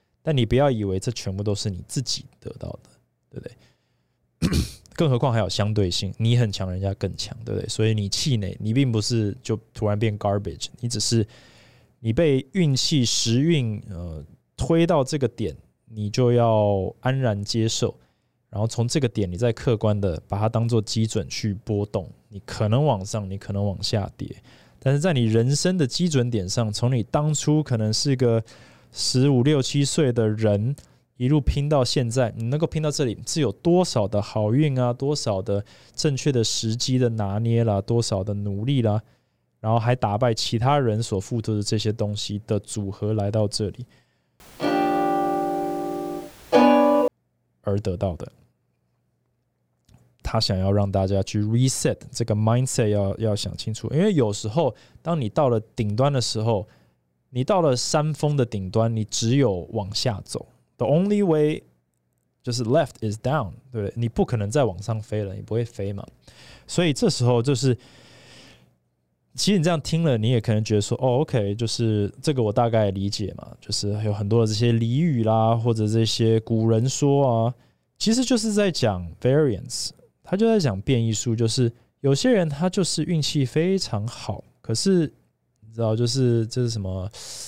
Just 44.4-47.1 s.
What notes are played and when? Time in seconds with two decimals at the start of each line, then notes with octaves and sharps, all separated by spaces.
44.60 D#2 F3 D4 G4
46.52 B3 D4 B4 C#5 D5 G#5